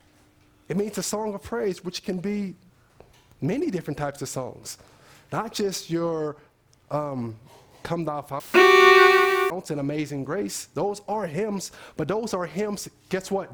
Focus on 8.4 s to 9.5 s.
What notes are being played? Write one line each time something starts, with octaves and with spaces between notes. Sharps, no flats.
F#4 G4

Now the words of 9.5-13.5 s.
and Amazing Grace. Those are hymns, but those are hymns, guess what?